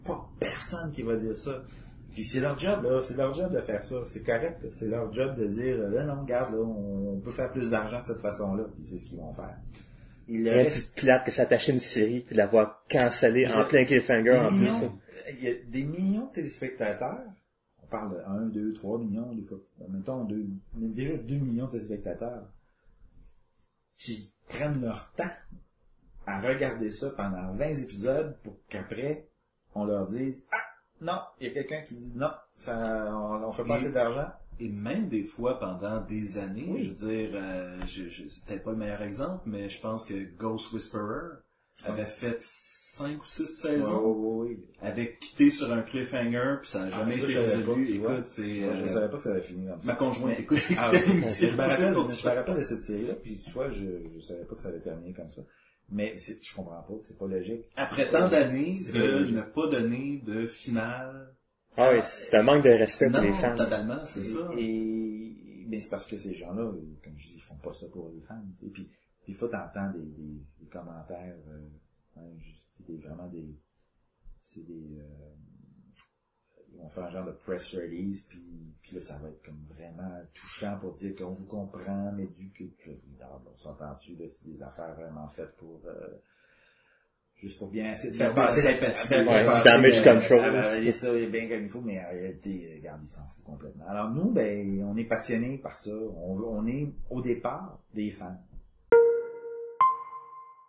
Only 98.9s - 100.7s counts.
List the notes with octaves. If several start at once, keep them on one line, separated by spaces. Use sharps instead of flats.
A#4
C6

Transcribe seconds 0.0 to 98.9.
pas personne qui va dire ça. Puis c'est leur job, là, c'est leur job de faire ça, c'est correct, c'est leur job de dire, euh, là, non, regarde, là, on peut faire plus d'argent de cette façon-là, puis c'est ce qu'ils vont faire. Il reste plus plate que s'attacher une série puis l'avoir cancellée en plein cliffhanger en plus. millions, il y a des millions de téléspectateurs. Parle de 1, 2, 3 millions, des fois. En même temps, deux, mais déjà 2 millions de téléspectateurs qui prennent leur temps à regarder ça pendant 20 épisodes pour qu'après, on leur dise, ah, non, il y a quelqu'un qui dit non, ça, on, on fait pas Et- assez d'argent. Et même des fois pendant des années, Oui. je veux dire, euh, je, je, c'est peut-être pas le meilleur exemple, mais je pense que Ghost Whisperer avait fait cinq ou six saisons, oui, oui. avait quitté sur un cliffhanger, puis ça n'a Ah, jamais ça, été je résolu. tu vois. Écoute, c'est je euh, savais pas que ça avait fini comme ça. ma conjointe écoute, Ah, oui. l'émission, je me rappelle, pour je ça. me rappelle de cette série-là, puis tu vois, je, je savais pas que ça avait terminé comme ça. Mais c'est- je comprends pas, c'est pas logique. Après tant d'années C'est de ne pas donner de finale, Ah oui, c'est un manque de respect pour non, les fans. totalement, c'est ça. Et, mais c'est parce que ces gens-là, comme je dis, ils font pas ça pour les fans, tu sais. Puis, des fois, t'entends des, des, des commentaires, euh, hein, juste, c'est des, vraiment des, c'est des, euh, ils vont faire un genre de press release, puis, puis là, ça va être comme vraiment touchant pour dire qu'on vous comprend, mais du que, on s'entend-tu, là, c'est des affaires vraiment faites pour, euh, juste pour bien essayer de faire passer du damage control. ah, ben, et ça est bien comme il faut, mais en réalité, regarde, ils s'en foutent complètement. Alors nous, ben, on est passionnés par ça. On, on est au départ des fans,